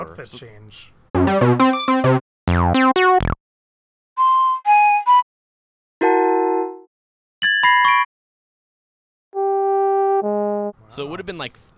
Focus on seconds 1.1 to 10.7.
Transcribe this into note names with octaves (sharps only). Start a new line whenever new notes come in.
F#2
G3
B2
C4
D6
C4
C3
F2
C4
F#4
E1
C6
G#5
B5
E4 F#4 A#4 F#5 A5
G#6 A6 F#7
B5 A#6 C7
C#6 D7
G4
G#3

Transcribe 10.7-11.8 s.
So it would have been like